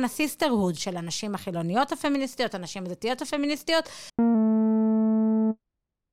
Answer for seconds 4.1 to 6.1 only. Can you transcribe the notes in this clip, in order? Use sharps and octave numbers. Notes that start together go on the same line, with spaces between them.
A#3
A3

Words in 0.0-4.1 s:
הסיסטרהוד של הנשים החילוניות הפמיניסטיות, הנשים הדתיות הפמיניסטיות,